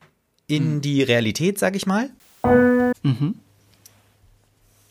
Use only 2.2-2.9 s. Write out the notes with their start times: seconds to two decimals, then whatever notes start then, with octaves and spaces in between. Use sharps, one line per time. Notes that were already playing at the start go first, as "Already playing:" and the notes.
2.44 B3 F#5